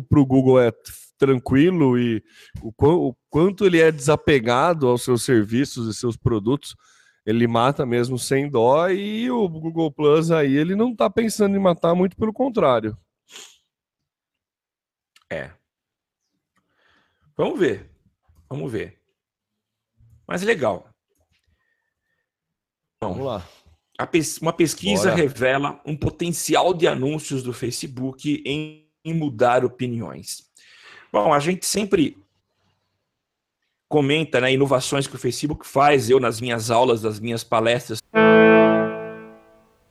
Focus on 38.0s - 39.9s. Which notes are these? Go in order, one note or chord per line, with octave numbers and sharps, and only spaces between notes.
A2 E3 A3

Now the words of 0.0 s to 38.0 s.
para o Google é tranquilo e o, o quanto ele é desapegado aos seus serviços e seus produtos, ele mata mesmo sem dó e o Google Plus aí ele não está pensando em matar, muito pelo contrário. É. Vamos ver. Vamos ver. Mas legal. Bom, Vamos lá. Pes uma pesquisa Bora. revela um potencial de anúncios do Facebook em, em mudar opiniões. Bom, a gente sempre comenta né, inovações que o Facebook faz. Eu, nas minhas aulas, das minhas palestras,